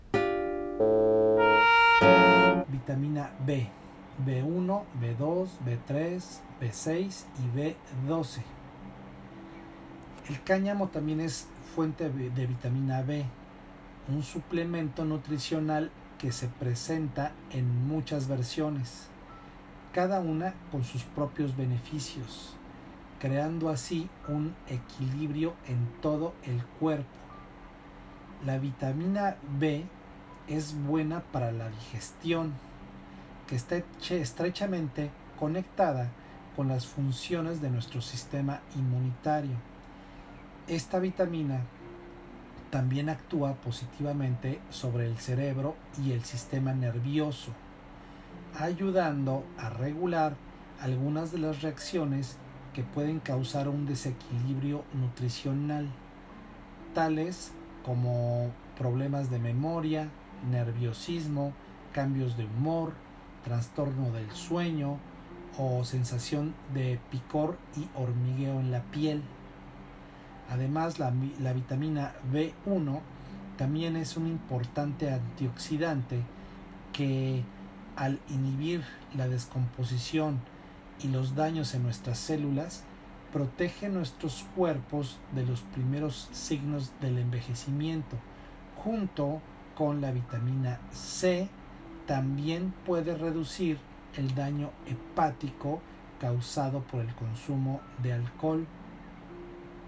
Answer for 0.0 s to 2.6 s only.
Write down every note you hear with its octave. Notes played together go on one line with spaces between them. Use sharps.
D4 F4 G4
A2
A#4
A2 F3 F#3 C#4 A#4